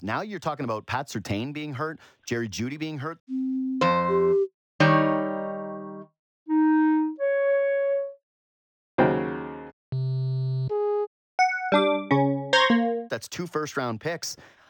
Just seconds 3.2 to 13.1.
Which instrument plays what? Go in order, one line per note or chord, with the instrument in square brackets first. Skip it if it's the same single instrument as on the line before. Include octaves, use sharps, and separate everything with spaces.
[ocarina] C4
[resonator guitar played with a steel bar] F2 C5
[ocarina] G4
[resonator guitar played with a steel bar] D#3 G3 D#4 C#5 D5
[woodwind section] D#4
C#5
[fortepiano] D#2 C#3 F#3 C5 G5
[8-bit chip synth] C3
[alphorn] G#4
[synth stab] F#5
G3 D4 D6
C#3 C#4
C5 A#5 C6 C#6 G#6 A#6
A#3